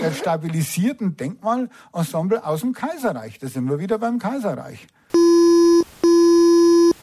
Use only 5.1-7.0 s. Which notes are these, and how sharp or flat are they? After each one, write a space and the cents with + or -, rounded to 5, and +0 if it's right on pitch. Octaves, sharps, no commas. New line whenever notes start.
F4 -45
F4 -45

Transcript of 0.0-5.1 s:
Er stabilisiert ein Denkmalensemble aus dem Kaiserreich. Da sind wir wieder beim Kaiserreich.